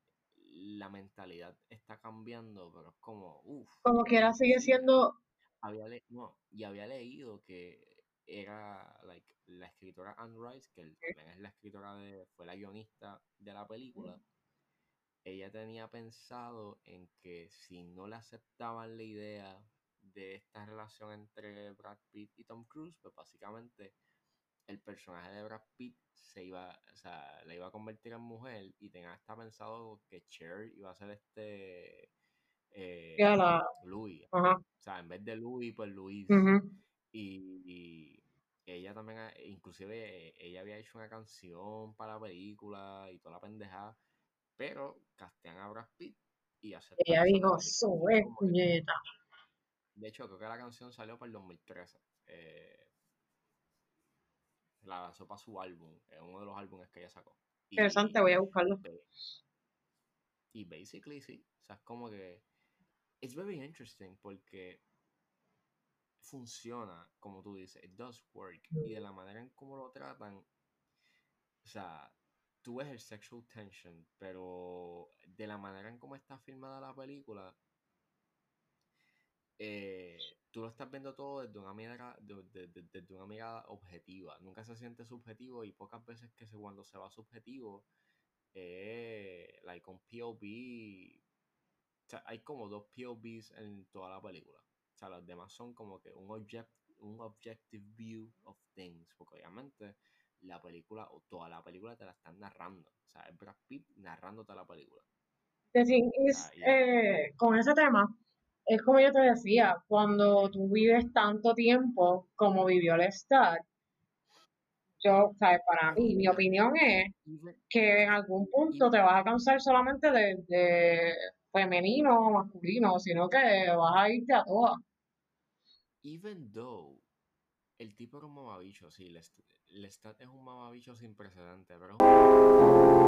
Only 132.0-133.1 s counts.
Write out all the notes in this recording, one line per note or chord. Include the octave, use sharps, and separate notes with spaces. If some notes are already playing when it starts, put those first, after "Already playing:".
Already playing: G#3 C4 E4 G4
C3 F3 A3 C#4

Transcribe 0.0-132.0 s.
la mentalidad está cambiando, pero es como, uff. Como quiera sigue siendo Había le- no, y había leído que era like, la escritora Anne Rice, que el- también es la escritora de, fue la guionista de la película. Ella tenía pensado en que si no le aceptaban la idea de esta relación entre Brad Pitt y Tom Cruise, pues básicamente el personaje de Brad Pitt se iba, o sea, la iba a convertir en mujer y tenía hasta pensado que Cher iba a ser este eh, la. Louis. Ajá. O sea, en vez de Louis, pues Luis. Y, y ella también, ha- inclusive, ella había hecho una canción para la película y toda la pendejada, pero castean a Brad Pitt y aceptan Ella dijo, sube, puñeta. de hecho, creo que la canción salió para el 2013. Eh, la lanzó para su álbum, es uno de los álbumes que ella sacó. Y, Interesante, voy a buscarlo. y basically sí, o sea, es como que it's very interesting porque funciona, como tú dices, it does work. Y de la manera en cómo lo tratan, o sea, tú ves el sexual tension, pero de la manera en cómo está filmada la película, eh, tú lo estás viendo todo desde una mirada, de- de- de- desde una mirada objetiva. Nunca se siente subjetivo y pocas veces que se, cuando se va subjetivo, eh, like un POV, o sea, hay como dos POVs en toda la película. O sea, los demás son como que un, object, un objective view of things. Porque obviamente la película, o toda la película te la están narrando. O sea, es Brad Pitt narrándote la película. The thing is, Ah, eh, con ese tema, es como yo te decía, cuando tú vives tanto tiempo como vivió Lestat, yo, ¿sabes? Para mí, mi opinión es que en algún punto te vas a cansar solamente de, de femenino o masculino, sino que vas a irte a todas. even though el tipo era un mamabicho, sí, Lest- Lestat es un mamabicho sin precedente, pero es